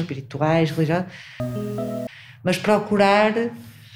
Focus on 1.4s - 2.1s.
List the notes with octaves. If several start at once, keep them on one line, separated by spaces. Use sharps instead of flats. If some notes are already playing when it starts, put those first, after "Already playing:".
Already playing: B2 D#5
G#3
B3 E5